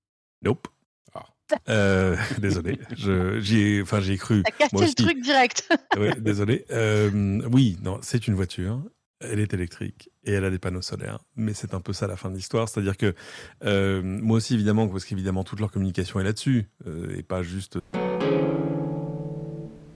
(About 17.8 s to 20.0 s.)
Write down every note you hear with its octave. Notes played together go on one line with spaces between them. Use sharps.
F#3 A3 B3
D2 D3 E3 C#4 G#4 C5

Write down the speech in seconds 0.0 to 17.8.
Nope. Ah. Euh, désolé, j'y enfin j'ai cru. T'as cassé le truc direct. oui, désolé. Euh, oui, non, c'est une voiture. Elle est électrique et elle a des panneaux solaires, mais c'est un peu ça la fin de l'histoire. C'est-à-dire que euh, moi aussi évidemment, parce qu'évidemment toute leur communication est là-dessus euh, et pas juste